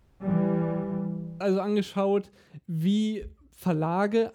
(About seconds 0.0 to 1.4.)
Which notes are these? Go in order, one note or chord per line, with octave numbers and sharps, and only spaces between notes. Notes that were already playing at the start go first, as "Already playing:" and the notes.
E3 G3